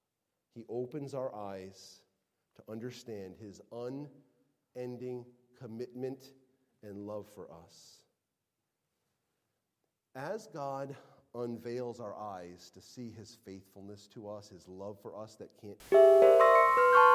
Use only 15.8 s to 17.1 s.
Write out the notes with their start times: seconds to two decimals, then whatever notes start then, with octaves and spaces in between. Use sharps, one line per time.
15.92 G4 G#4 E5
16.22 A#4 C5 D5 E5
16.40 C6 C#6 D#6 E6 A#6
16.54 C6 C#7
16.77 B4 C6 F6
16.93 A5 C6 C#6 F6 G6